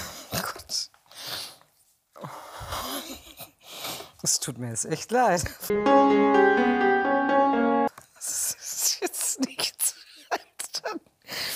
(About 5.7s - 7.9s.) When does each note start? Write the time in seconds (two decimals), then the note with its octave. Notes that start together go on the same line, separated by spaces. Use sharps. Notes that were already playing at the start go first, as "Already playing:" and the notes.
Already playing: G#3
5.86 C#4
6.10 G#3
6.34 G4
6.57 B3
6.81 G4
7.05 C#4
7.29 C#4
7.53 A#3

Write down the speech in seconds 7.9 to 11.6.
Das ist jetzt nichts.